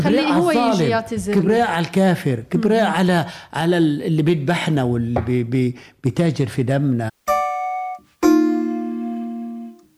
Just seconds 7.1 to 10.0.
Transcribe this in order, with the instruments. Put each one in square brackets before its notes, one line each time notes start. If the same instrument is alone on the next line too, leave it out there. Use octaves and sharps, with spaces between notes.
[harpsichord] D5 [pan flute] F#5
[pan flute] A#3 [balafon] D#4 [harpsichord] F4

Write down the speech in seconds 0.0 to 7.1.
كبرياء خليه هو يجي يعتذر. كبرياء على الكافر كبرياء على على اللي بيذبحنا واللي بي بي بيتاجر في دمنا.